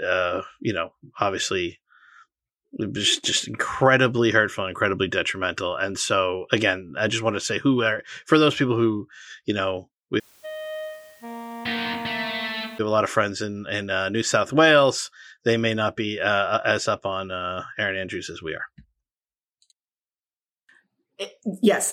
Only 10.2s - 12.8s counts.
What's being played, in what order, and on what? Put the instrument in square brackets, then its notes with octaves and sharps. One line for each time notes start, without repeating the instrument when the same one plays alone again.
[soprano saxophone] D#5
A#3
[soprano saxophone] A#3 [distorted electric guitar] B3 D#4
[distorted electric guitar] A3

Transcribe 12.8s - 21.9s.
have a lot of friends in in uh, New South Wales. They may not be uh, as up on uh, Erin Andrews as we are. Yes,